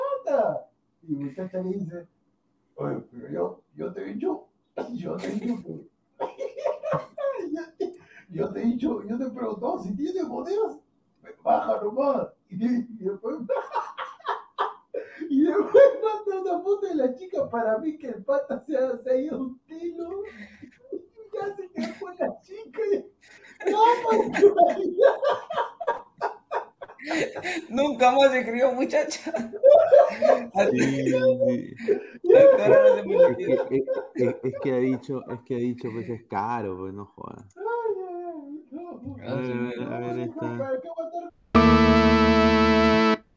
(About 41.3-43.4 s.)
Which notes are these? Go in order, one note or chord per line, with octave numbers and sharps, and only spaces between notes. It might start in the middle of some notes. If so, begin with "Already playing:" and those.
D#2 A3 A#3 E4 D6